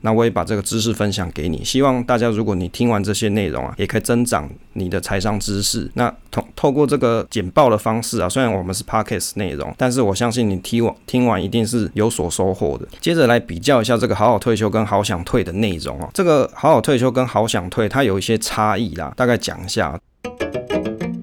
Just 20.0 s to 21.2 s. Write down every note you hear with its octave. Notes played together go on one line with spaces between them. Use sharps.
B3
D4 F4 A4 C#5
B2
F#3 B3 D#4 G#4
A2
F3 A#3